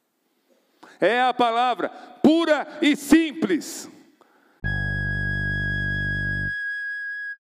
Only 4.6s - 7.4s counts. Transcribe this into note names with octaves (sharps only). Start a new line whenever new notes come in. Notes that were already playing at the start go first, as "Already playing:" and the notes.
G1 G#6